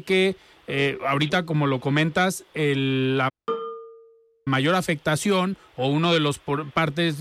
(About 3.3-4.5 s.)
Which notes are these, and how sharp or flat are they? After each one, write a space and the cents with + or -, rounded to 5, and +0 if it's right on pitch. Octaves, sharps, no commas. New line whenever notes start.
A#4 -40 D#6 -45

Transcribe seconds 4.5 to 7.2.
mayor afectación o uno de los partes